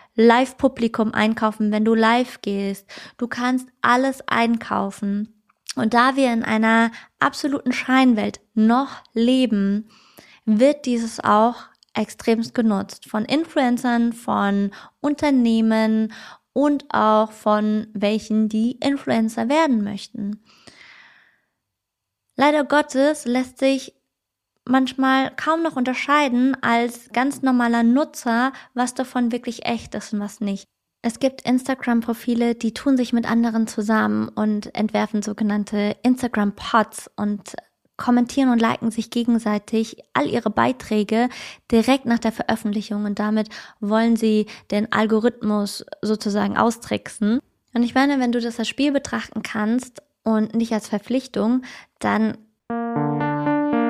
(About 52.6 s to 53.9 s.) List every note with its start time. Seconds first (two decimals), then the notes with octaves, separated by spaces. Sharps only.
52.70 A#3
52.96 D3
53.20 D4
53.46 D4
53.73 A#3